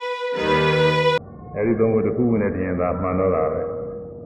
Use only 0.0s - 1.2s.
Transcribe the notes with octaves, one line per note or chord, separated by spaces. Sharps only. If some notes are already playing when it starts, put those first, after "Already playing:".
Already playing: B4
D#2 D#3 G3 B4